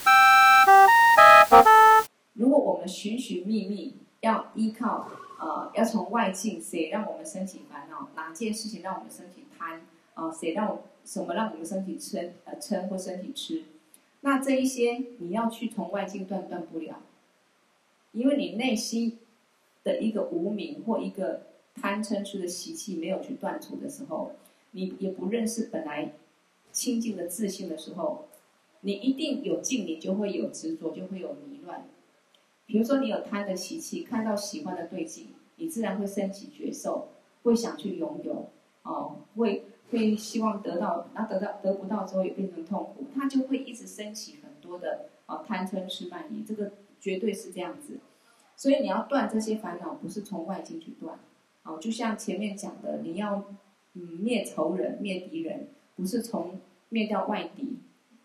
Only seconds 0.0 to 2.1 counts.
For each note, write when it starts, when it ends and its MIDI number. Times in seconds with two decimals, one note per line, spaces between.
0.07 0.63 79
0.07 0.63 88
0.67 0.85 67
0.88 1.14 82
1.17 1.42 75
1.17 1.42 76
1.17 1.42 80
1.52 1.60 58
1.52 1.60 60
1.65 1.99 69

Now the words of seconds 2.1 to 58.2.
如果我们寻寻觅觅，要依靠。啊、呃，要从外境，谁让我们升起烦恼？哪件事情让我们身体贪？啊、谁让我什么让我们身体嗔？呃，嗔或身体痴？那这一些你要去从外境断，断不了，因为你内心的一个无明或一个贪嗔痴的习气没有去断除的时候，你也不认识本来清净的自性的时候，你一定有境，你就会有执着，就会有迷乱。比如说，你有贪的习气，看到喜欢的对境，你自然会升起觉受，会想去拥有，哦，会会希望得到，那得到得不到之后也变成痛苦，它就会一直升起很多的啊贪嗔痴慢疑，这个绝对是这样子。所以你要断这些烦恼，不是从外境去断，哦，就像前面讲的，你要嗯灭仇人、灭敌人，不是从灭掉外敌，